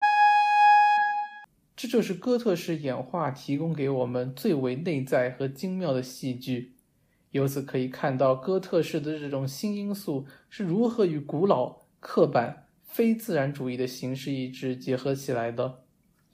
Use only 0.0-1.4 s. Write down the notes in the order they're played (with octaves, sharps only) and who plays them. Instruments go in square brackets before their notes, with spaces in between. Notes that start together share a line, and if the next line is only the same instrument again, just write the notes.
[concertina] G#5